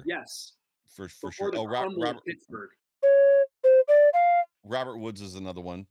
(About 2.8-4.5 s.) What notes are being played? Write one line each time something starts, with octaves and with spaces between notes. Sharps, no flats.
C#5
C5
D5
F5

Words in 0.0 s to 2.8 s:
Yes for for sure. Oh, Robert, Robert, Pittsburgh.